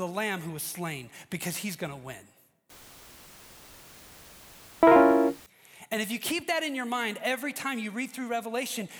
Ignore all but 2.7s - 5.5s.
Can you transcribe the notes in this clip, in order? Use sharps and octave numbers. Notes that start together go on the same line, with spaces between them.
C#4 E4 F4 A#4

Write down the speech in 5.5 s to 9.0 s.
And if you keep that in your mind every time you read through Revelation,